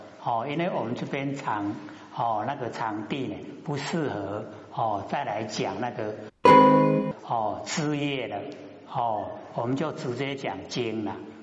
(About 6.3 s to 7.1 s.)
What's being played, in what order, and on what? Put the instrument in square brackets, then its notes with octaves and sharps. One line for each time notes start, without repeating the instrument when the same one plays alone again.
[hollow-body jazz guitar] D#3 G#3 C4 G#4 B4